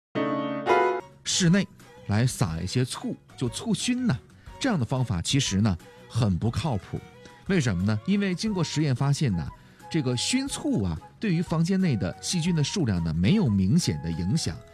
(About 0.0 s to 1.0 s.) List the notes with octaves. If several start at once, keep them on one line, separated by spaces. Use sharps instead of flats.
C#3 A3 D4 D#4
F4 F#4 G#4 A4 B4 F5